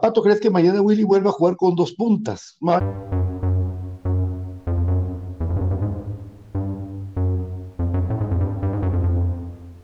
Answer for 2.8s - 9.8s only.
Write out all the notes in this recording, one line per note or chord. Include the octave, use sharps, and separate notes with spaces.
G2
F#2
F#2
F#2
F2
F2
F#2
E2
F2
G2
F#2
G2
G#2
G2
F#2
F2
F#2
A2
G#2
F2
G2
G2
G#2
F#2
F2
F2